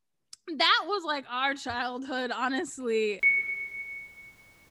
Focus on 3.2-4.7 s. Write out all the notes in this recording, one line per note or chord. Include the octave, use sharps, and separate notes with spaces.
C#7